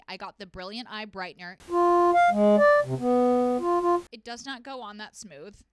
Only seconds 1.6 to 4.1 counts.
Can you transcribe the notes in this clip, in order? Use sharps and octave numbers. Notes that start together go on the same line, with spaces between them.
F4
F5
G#3
D5
C3
B3
F4
F4